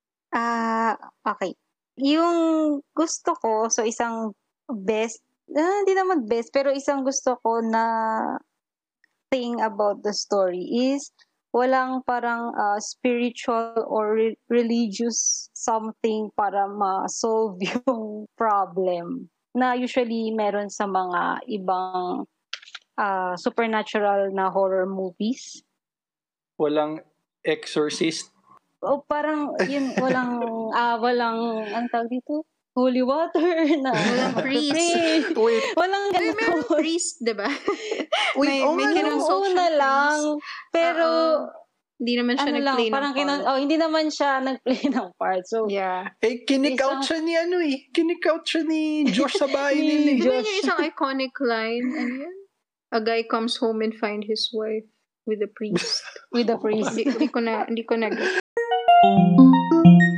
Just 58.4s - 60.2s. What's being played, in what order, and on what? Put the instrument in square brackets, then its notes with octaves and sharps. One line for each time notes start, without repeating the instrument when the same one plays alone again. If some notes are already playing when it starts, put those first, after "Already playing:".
[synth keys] A#4
F#5
F5
G3
F3
C4
A#5
E4
F3
A#6